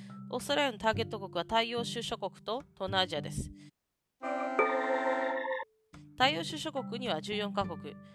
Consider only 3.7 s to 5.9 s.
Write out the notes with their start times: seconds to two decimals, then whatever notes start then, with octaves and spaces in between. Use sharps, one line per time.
4.23 C4 C#4 E4 D5
4.59 A4 C5 A5 A#5